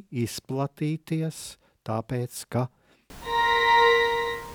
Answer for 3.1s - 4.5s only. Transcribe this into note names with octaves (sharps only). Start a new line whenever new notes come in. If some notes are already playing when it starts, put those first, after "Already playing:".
A#4 A#5 C6 A#6 B6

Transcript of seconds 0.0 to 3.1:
izplatīties, tāpēc ka